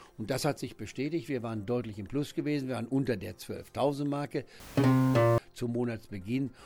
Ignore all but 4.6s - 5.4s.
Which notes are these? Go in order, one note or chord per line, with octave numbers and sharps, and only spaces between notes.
C#3
C3
A#2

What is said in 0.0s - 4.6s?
Und das hat sich bestätigt. Wir waren deutlich im Plus gewesen. Wir waren unter der 12.000 Marke